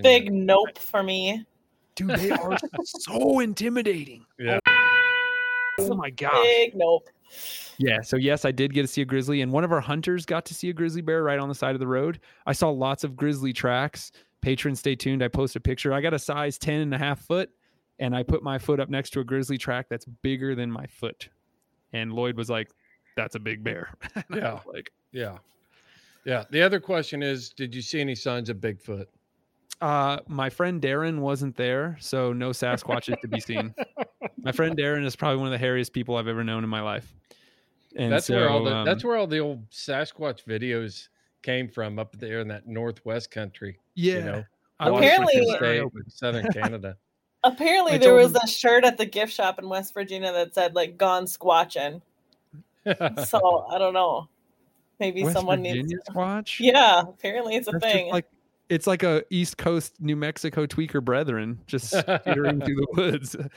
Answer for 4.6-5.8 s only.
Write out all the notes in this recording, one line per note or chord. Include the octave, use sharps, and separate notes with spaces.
B4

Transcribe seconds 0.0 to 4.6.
Big it. nope for me. dude they are so intimidating Yeah.